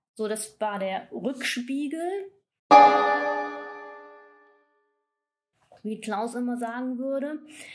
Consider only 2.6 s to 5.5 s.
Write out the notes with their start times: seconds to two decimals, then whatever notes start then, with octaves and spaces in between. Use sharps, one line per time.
2.71 D4 G#4 D5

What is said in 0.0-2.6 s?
So, das war der Rückspiegel,